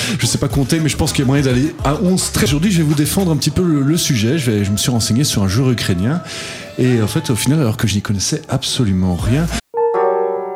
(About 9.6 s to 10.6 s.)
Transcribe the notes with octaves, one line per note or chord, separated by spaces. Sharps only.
A#4 A5
F#3 G3